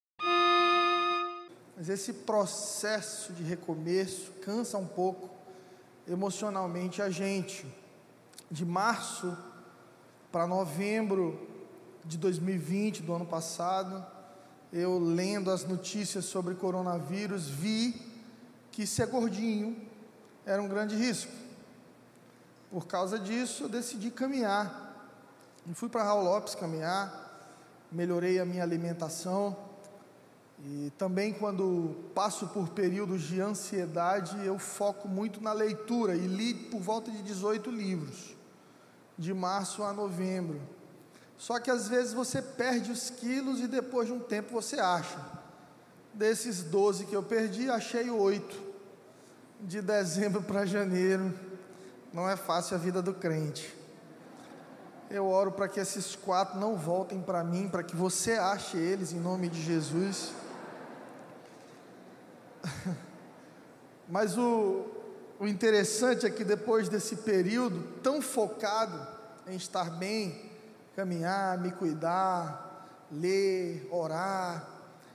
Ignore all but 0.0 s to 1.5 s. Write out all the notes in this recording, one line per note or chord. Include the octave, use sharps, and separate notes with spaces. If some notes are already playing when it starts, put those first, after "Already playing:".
F4 D#6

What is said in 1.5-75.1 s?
mas esse processo de recomeço cansa um pouco emocionalmente a gente. De março para novembro de 2020, do ano passado, eu lendo as notícias sobre coronavírus, vi que ser gordinho era um grande risco. Por causa disso, eu decidi caminhar. E fui para Raul Lopes caminhar melhorei a minha alimentação. E também quando passo por períodos de ansiedade, eu foco muito na leitura e li por volta de 18 livros, de março a novembro. Só que às vezes você perde os quilos e depois de um tempo você acha. Desses 12 que eu perdi, achei oito. De dezembro para janeiro, não é fácil a vida do crente. Eu oro para que esses quatro não voltem para mim, para que você ache eles em nome de Jesus. Mas o, o interessante é que depois desse período tão focado em estar bem, caminhar, me cuidar, ler, orar,